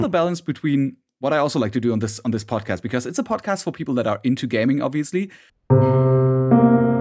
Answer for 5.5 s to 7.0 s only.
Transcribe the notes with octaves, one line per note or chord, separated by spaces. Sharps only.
C3
A#3